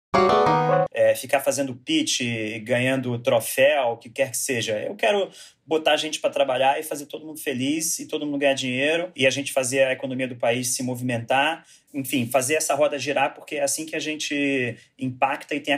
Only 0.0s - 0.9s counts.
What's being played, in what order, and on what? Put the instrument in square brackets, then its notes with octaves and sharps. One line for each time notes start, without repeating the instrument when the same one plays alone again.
[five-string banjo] E3 C#5 F5 [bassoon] F#3 [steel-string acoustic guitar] G3 F#4 [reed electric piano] D6
[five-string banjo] A3 [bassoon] B3 [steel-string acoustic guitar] G#4 D5
[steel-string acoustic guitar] D#3 [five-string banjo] A#3 D#4
[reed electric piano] C5 C#5 F#5